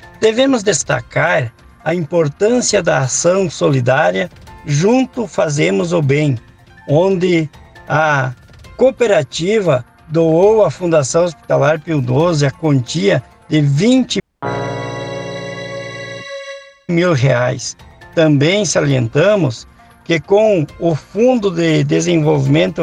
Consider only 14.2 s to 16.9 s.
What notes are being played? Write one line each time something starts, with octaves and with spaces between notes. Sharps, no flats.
A#1 C#3 C#5 B6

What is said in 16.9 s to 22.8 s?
mil reais. Também salientamos que com o Fundo de Desenvolvimento